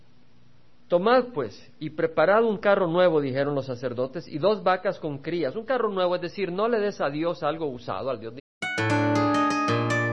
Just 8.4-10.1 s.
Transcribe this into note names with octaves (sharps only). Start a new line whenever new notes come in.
F#5
A2
D4
G#4
D#5
D#5
A#2
D5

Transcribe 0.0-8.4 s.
Tomad pues y preparad un carro nuevo, dijeron los sacerdotes, y dos vacas con crías. Un carro nuevo, es decir, no le des a Dios algo usado, al Dios de